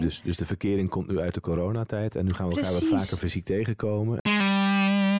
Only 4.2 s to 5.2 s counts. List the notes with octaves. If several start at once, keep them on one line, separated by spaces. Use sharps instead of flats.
G#3
G3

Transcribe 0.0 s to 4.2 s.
Dus, dus de verkering komt nu uit de coronatijd en nu gaan we elkaar wat vaker fysiek tegenkomen.